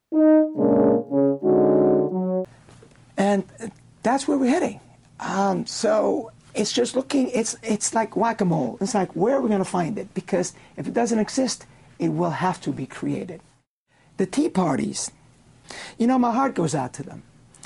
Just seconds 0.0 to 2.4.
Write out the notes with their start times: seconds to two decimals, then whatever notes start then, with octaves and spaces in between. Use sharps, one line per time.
0.13 D#4
0.57 A#2 C#3 G#3 A#3 C#4 D4
1.11 C#3
1.43 D3 G#3 C#4 D#4 F#4
2.11 F#3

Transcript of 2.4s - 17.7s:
And that's where we're heading. Um, so it's just looking, it's, it's like whack a mole. It's like, where are we going to find it? Because if it doesn't exist, it will have to be created. The Tea Parties, you know, my heart goes out to them.